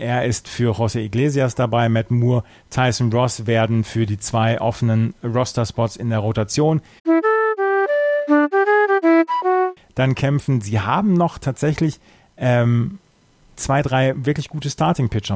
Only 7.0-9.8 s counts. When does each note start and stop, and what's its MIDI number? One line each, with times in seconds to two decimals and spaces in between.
7.06 7.19 64
7.23 7.52 69
7.57 7.85 67
7.87 8.17 74
8.28 8.45 62
8.52 8.63 67
8.66 8.85 68
8.88 8.98 67
9.03 9.21 64
9.28 9.42 83
9.43 9.64 66